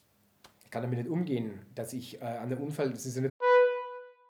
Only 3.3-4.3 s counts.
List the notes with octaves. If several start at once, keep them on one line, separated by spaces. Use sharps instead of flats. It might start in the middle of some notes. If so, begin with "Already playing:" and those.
B4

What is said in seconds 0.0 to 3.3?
ich kann damit nicht umgehen, dass ich äh, an dem Unfall, das ist ja nicht